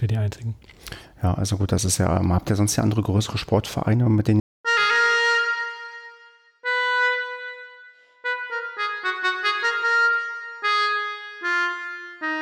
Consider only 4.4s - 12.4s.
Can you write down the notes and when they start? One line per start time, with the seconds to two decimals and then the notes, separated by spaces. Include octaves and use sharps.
4.66 A#4
4.78 G#4
4.91 A#4
6.65 B4
8.25 B4
8.51 A#4
8.78 G#4
9.04 F#4
9.23 F#4
9.44 G#4
9.63 A#4
9.83 A#4
10.63 G#4
11.43 F4
12.22 D#4